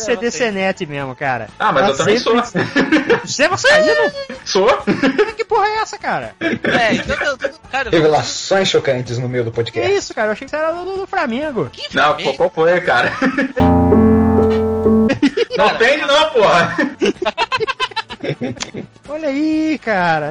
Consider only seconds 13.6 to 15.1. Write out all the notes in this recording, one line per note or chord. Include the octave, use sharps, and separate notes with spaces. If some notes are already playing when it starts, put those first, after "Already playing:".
Already playing: F2 A#2
A3
A4
A3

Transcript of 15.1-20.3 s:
Não ofende não, porra. Olha aí, cara.